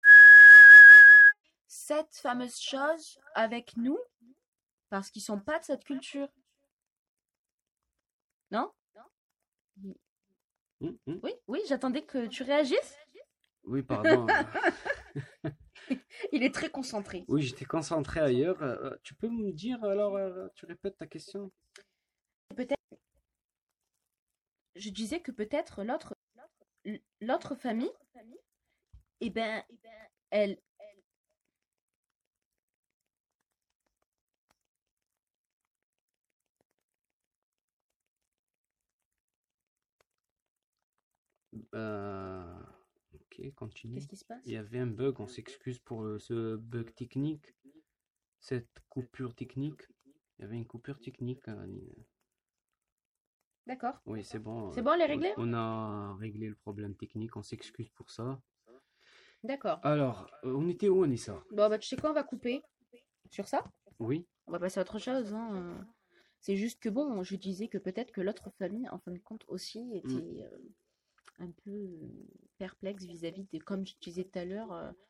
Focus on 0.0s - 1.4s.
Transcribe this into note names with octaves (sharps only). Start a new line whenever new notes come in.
G#6